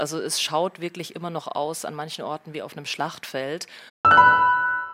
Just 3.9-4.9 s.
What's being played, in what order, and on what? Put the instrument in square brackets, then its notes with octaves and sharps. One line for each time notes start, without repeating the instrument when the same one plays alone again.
[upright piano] E6
F#6
B5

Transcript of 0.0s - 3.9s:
Also es schaut wirklich immer noch aus an manchen Orten wie auf einem Schlachtfeld.